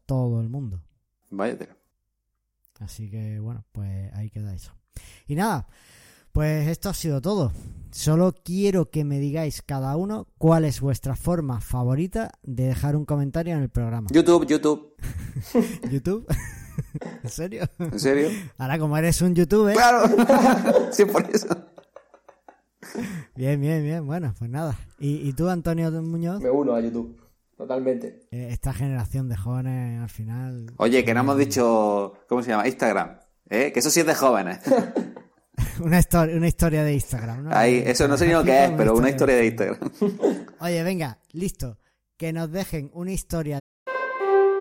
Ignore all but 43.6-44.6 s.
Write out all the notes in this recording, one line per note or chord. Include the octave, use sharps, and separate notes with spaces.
C5
G4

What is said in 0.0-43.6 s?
todo el mundo. Vaya tela. Así que bueno, pues ahí queda eso. Y nada, pues esto ha sido todo. Solo quiero que me digáis cada uno cuál es vuestra forma favorita de dejar un comentario en el programa. YouTube, YouTube. ¿YouTube? ¿En serio? ¿En serio? Ahora como eres un youtuber... ¡Claro! sí, por eso. Bien, bien, bien. Bueno, pues nada. ¿Y, y tú, Antonio Muñoz? Me uno a YouTube. Totalmente. Eh, esta generación de jóvenes al final... Oye, que no hemos dicho... ¿Cómo se llama? Instagram. ¿Eh? Que eso sí es de jóvenes. una, historia, una historia de Instagram, ¿no? Ahí, eso no sé ni lo que es, pero una historia de Instagram. Oye, venga, listo. Que nos dejen una historia